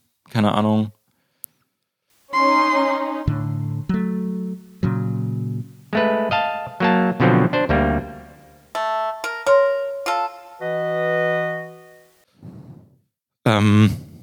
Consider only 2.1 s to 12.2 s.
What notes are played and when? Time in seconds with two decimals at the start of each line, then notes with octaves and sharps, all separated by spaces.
2.33 C#4 D#4 C6
3.27 A2 D3
3.89 F#3 A3
4.83 A#2 C#3 F#3
5.93 G#3 A3 B4
6.31 D#5 F5 A5
6.80 F#3 A#3 A5
7.20 B2 D3 F3 F#3 C4
7.53 D4 C5
7.69 D2 G3 A#3
8.75 A3
9.24 A#4
9.47 A#4 C#5 C6
10.06 F4 A4
10.61 E3 F#4 B4 D#5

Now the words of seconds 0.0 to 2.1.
keine Ahnung.